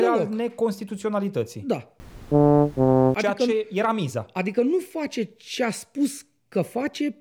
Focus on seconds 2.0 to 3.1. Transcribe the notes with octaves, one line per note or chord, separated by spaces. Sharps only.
D3
C3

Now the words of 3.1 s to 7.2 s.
Ceea adică- ce era miza. Adică nu face ce a spus că face